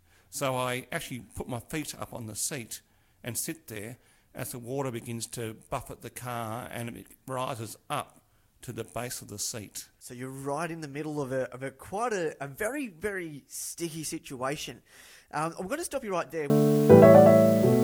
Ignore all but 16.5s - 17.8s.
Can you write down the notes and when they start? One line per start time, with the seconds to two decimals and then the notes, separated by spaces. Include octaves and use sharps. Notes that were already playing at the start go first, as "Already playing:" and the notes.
Already playing: D3 A3
16.89 A2 E3 G3 G4 B4
17.02 C#5 E5
17.14 D5 F#5
17.26 C#5 E5
17.63 B2 A3